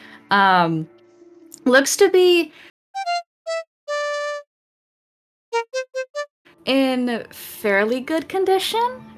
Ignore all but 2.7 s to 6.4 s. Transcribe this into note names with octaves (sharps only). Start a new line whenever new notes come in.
G5
F5
E5
D5
A#4
C5
C5
D5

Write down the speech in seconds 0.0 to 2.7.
Um, looks to be